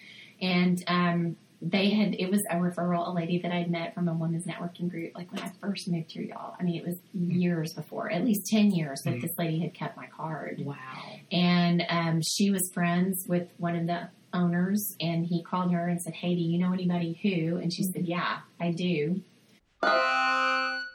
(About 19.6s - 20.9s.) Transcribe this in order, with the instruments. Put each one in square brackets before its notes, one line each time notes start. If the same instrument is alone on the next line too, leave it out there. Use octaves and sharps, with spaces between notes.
[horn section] C4 [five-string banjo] E5 F5 [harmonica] D#6 [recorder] F#6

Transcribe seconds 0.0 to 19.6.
and um, they had it was a referral, a lady that I'd met from a women's networking group, like when I first moved here, y'all. I mean, it was years before, at least ten years that this lady had kept my card. Wow. And um, she was friends with one of the owners, and he called her and said, "Hey, do you know anybody who?" And she said, "Yeah, I do."